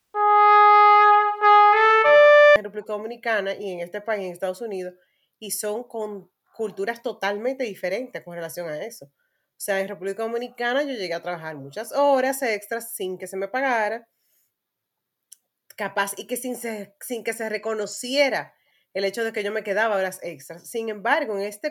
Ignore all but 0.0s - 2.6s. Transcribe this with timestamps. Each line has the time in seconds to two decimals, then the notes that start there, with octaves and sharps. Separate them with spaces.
0.17 G#4
1.42 G#4
1.73 A4
2.05 D5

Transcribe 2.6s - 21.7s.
en República Dominicana y en este país, en Estados Unidos, y son con culturas totalmente diferentes con relación a eso. O sea, en República Dominicana yo llegué a trabajar muchas horas extras sin que se me pagara, capaz y que sin, se- sin que se reconociera el hecho de que yo me quedaba horas extras. Sin embargo, en este